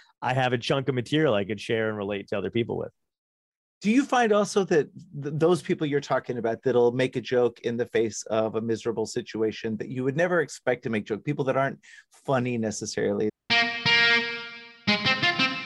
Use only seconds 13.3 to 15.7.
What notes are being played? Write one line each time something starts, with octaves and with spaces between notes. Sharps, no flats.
A#3
A#3
G#3
C4
F4
C4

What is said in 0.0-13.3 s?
I have a chunk of material I could share and relate to other people with. Do you find also that th- those people you're talking about that'll make a joke in the face of a miserable situation that you would never expect to make joke people that aren't funny necessarily